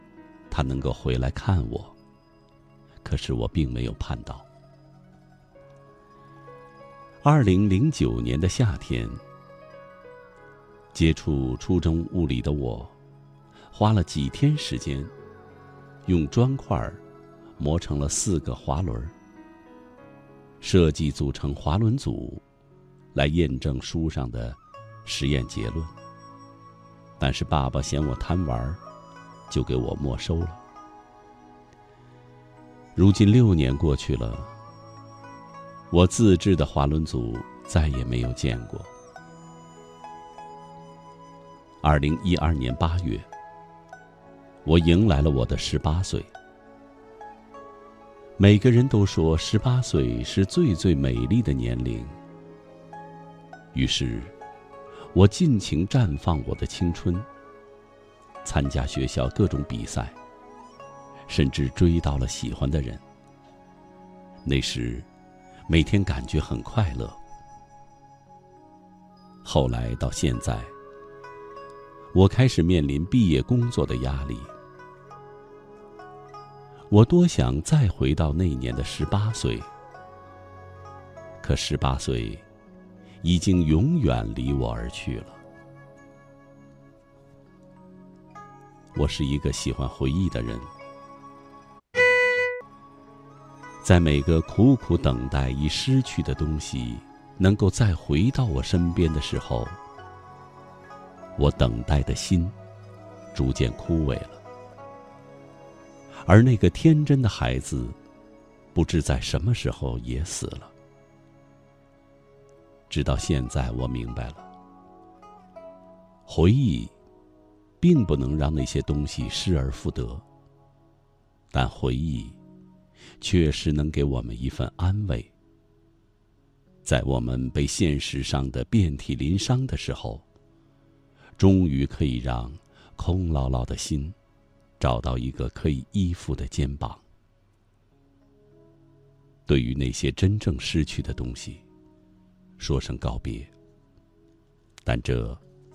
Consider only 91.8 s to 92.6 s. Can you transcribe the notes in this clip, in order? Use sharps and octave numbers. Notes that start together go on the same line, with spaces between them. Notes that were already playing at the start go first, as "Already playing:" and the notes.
B4